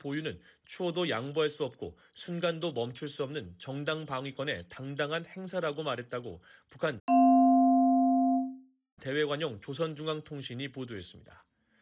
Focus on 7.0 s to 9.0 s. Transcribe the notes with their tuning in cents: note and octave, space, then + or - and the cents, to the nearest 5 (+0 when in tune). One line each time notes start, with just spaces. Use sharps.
C4 +0 F5 +0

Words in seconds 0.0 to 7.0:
보유는 추호도 양보할 수 없고 순간도 멈출 수 없는 정당 방위권의 당당한 행사라고 말했다고 북한